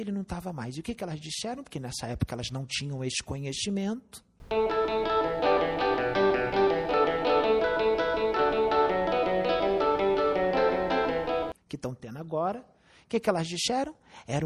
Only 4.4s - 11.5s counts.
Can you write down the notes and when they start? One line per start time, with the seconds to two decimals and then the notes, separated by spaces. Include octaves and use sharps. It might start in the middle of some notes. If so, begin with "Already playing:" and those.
4.51 A3
4.70 E4 A4
4.88 A3
5.05 E4 A4
5.24 E3
5.42 B3 D4 G4 D5
5.61 E3
5.79 B3 D4 G4 D5
5.98 B2
6.15 G3 D4 G4
6.34 B2
6.53 G3 D4 G4
6.70 E3
6.89 B3 D4 A4
7.07 E3
7.25 B3 D4 A4
7.44 A3
7.61 E4 B4
7.79 A3
7.98 E4 B4
8.17 A3
8.34 D4 F#4 A4
8.52 A3
8.71 D4 F#4 A4
8.89 F#3
9.07 B3 E4
9.26 F#3
9.45 B3 E4
9.62 G3
9.80 D4 A4 D5
9.99 G3
10.17 D4 A4 D5
10.35 F#3
10.53 C4 E4 A4 C5
10.72 F#3
10.90 C4 E4 A4 C5
11.09 E3
11.27 B3 E4